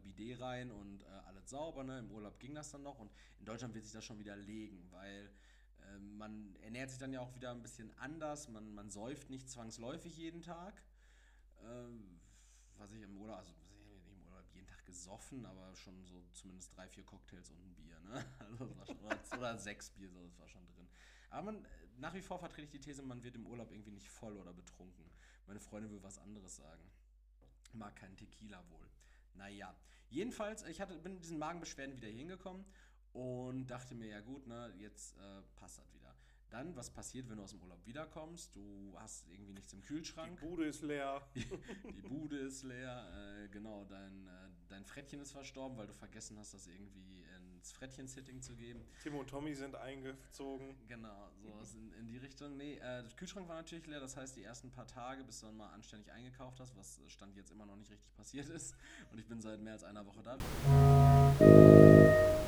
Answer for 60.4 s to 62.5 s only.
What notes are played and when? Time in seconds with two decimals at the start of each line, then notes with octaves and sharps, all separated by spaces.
60.61 E2 C#3
61.40 G#1 F#2 D#5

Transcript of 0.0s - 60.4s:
Bidet rein und äh, alles sauber, ne? Im Urlaub ging das dann noch und in Deutschland wird sich das schon wieder legen, weil äh, man ernährt sich dann ja auch wieder ein bisschen anders, man, man säuft nicht zwangsläufig jeden Tag. Ähm, was ich im Urlaub, also ich habe nicht im Urlaub jeden Tag gesoffen, aber schon so zumindest drei, vier Cocktails und ein Bier, ne? Also schon, oder, oder sechs Bier, so, das war schon drin. Aber man, äh, nach wie vor vertrete ich die These, man wird im Urlaub irgendwie nicht voll oder betrunken. Meine Freundin will was anderes sagen. Mag keinen Tequila wohl. Naja, jedenfalls, ich hatte, bin mit diesen Magenbeschwerden wieder hingekommen und dachte mir, ja gut, ne, jetzt äh, passt das wieder. Dann, was passiert, wenn du aus dem Urlaub wiederkommst? Du hast irgendwie nichts im Kühlschrank. Die Bude ist leer. Die Bude ist leer. Äh, genau, dein, äh, dein Frettchen ist verstorben, weil du vergessen hast, das irgendwie ins Frettchen-Sitting zu geben. Tim und Tommy sind eingezogen. Genau, sowas in, in die Richtung. Nee, äh, der Kühlschrank war natürlich leer. Das heißt, die ersten paar Tage, bis du dann mal anständig eingekauft hast, was Stand jetzt immer noch nicht richtig passiert ist. Und ich bin seit mehr als einer Woche da.